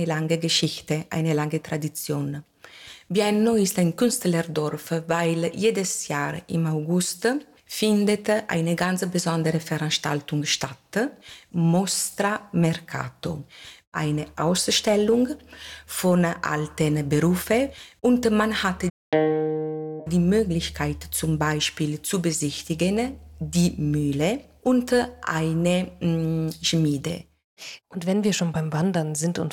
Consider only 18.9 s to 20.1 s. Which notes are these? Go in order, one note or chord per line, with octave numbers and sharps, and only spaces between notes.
D#3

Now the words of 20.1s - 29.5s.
die Möglichkeit zum Beispiel zu besichtigen die Mühle und eine mm, Schmiede. Und wenn wir schon beim Wandern sind und